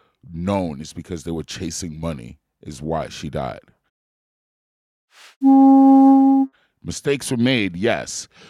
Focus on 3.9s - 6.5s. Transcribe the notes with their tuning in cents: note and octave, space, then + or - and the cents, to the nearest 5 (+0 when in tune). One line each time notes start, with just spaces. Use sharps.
C#4 -45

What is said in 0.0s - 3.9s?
known is because they were chasing money, is why she died.